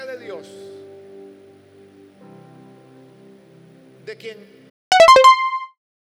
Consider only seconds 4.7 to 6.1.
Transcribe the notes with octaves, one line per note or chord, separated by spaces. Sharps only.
F#5
E5
C6
C5
C6